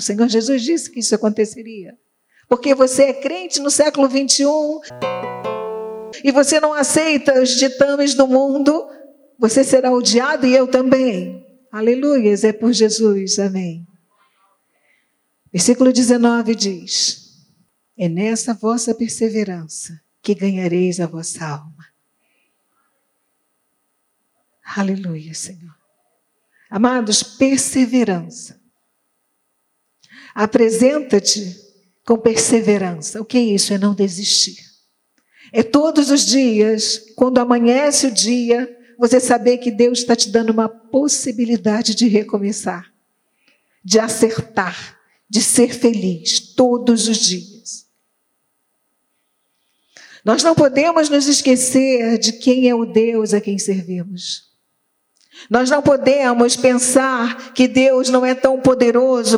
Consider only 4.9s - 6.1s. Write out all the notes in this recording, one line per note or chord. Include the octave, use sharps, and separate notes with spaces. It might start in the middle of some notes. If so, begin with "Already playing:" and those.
Already playing: B2
F#3 C5
B4
A3 C5